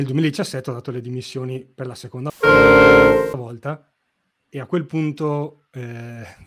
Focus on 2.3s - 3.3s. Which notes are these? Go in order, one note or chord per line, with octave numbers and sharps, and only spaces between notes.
A1 D3 A4 A#4 C5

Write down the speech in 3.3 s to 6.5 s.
volta e a quel punto, eh,